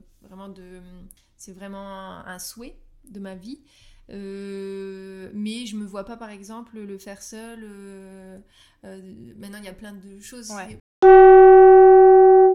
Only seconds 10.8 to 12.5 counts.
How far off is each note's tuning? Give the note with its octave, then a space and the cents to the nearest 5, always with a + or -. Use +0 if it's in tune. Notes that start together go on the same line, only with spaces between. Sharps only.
F#4 +25 G5 -30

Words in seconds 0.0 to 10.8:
vraiment de, c'est vraiment un, un souhait de ma vie. Euh, mais je me vois pas, par exemple, le faire seul. euh, euh, maintenant, il y a plein de choses Ouais.